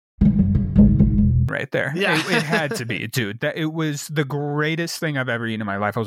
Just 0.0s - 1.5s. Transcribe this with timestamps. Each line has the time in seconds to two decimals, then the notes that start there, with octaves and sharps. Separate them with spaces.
0.21 D#3 B3
0.39 F#2
0.55 C#3
0.76 G#1 C#2
0.99 G#1 F4
1.18 E1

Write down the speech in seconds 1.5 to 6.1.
right there. Yeah. it, it had to be, dude. That it was the greatest thing I've ever eaten in my life. I was